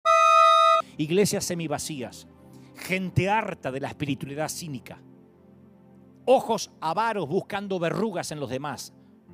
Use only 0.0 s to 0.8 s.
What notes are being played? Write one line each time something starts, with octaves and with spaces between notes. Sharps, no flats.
E5 D#6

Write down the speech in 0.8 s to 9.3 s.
Iglesias semivacías, gente harta de la espiritualidad cínica, ojos avaros buscando verrugas en los demás,